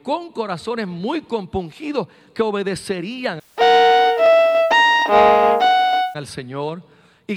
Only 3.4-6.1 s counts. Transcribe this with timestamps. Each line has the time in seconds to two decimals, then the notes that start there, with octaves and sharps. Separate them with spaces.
3.58 A#4 F#5
4.20 E5
4.71 A#5
5.09 G#3 A#3
5.60 F#5